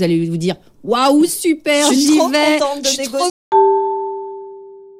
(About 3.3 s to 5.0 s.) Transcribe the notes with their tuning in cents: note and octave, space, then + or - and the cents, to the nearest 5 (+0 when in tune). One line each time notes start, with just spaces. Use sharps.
G4 +0 A5 +10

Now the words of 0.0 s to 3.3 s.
allez vous dire, waouh, super, j'y trop vais. contente de je suis trop